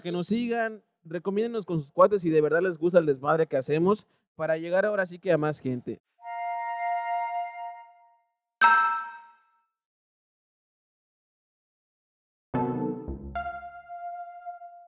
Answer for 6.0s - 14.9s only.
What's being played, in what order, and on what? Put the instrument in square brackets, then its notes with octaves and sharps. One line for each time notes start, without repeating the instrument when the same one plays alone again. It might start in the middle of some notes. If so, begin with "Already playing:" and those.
[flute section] F5 A#5
[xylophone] A#5 E6 G6
[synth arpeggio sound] C3 D#3 F#3 B3 A4
C#2
F5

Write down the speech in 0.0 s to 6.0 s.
que nos sigan, recomiéndenos con sus cuates si de verdad les gusta el desmadre que hacemos. Para llegar ahora sí que a más gente.